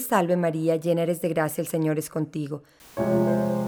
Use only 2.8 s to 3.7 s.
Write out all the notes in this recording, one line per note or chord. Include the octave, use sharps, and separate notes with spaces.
C3 F3 G#3 C#5
C5